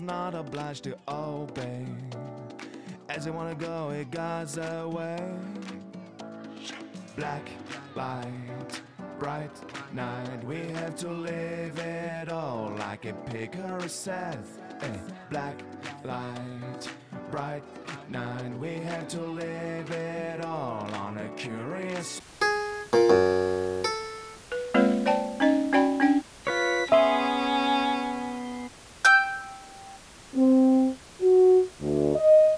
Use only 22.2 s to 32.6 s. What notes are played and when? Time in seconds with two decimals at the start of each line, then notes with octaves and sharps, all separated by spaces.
22.42 G#4
22.93 A#2
23.10 F#2
23.84 A4
24.52 B4
24.74 G#3 A#3 C4 F4 B4 C#5
25.06 C5 D5 G5 A5
25.40 C#4 D#4 D#5
25.73 C#4 F#4 D5 G5 B5
26.00 C#4 D4 G5
26.47 F4 B4 C#5 B6
26.92 B3 C#4 G#4 E5 C6
29.05 G5 E6 G6
30.34 C4
31.20 F#4
31.79 D2
32.15 D#5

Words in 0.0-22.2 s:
not obliged to obey. As you wanna go, it goes away. Black light, bright night. We have to live it all like a a Seth. Eh, Black light, bright night. We had to live it all on a curious